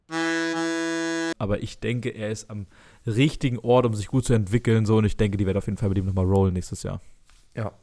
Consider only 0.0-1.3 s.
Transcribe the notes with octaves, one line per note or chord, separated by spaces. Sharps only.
E3
E3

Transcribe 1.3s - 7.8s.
aber ich denke, er ist am richtigen Ort, um sich gut zu entwickeln. So, und ich denke, die werden auf jeden Fall mit ihm nochmal rollen nächstes Jahr. Ja,